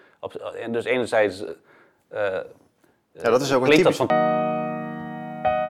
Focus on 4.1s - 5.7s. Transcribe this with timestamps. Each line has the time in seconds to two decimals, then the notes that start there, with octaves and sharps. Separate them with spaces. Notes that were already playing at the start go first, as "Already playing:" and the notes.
Already playing: D#3 F#3 A#3 D#5 F#5
5.45 D#5 F#5